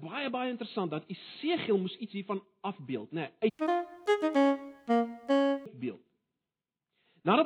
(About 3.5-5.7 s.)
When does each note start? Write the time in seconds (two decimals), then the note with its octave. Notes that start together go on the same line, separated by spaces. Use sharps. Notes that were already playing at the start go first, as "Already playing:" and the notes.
3.61 D#4
3.68 F4
4.08 G#4
4.22 D#4
4.35 C#4
4.89 A#3
5.29 C#4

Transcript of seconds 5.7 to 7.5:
uitbeeld. Nadat